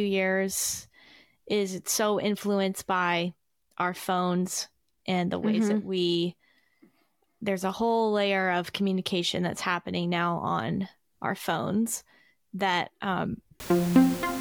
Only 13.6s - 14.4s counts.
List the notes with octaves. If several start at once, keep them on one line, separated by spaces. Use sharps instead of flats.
F3
C4
F4